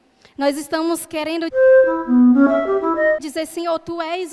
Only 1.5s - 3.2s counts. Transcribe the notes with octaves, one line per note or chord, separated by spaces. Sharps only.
C5
E4
B3
C#4
E5
G4
E4
D#5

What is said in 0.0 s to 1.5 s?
nós estamos querendo